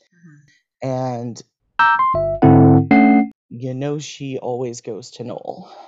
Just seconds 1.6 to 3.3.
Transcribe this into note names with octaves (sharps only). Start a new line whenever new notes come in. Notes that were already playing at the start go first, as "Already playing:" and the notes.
A#5 D6 E6 G6
C6
G1 E5
G#2 D3 C4 E4 A4 F#5
A3 C#4 D4 F#5 C7